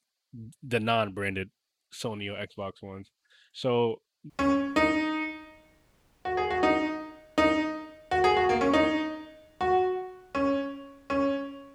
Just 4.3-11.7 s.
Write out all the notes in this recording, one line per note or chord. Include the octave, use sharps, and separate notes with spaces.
C#4
D#4
F#4
G#4
F#4
D#4
D#4
F#4
G#4
F#4
A#3
C#4
D#4
F#4
C#4
C#4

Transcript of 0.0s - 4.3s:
the non-branded Sony or Xbox ones. So